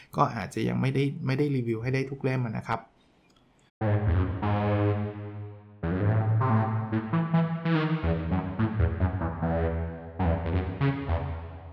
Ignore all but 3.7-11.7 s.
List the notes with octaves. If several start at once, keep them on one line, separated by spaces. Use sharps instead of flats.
A2
G#2
E2
F#2
G#2
E2
F#2
G#2
A2
C3
A2
A2
E3
E3
E3
D#3
E2
F#2
A2
E2
F#2
E2
E2
F#2
E2
E2
F#2
C#3
E2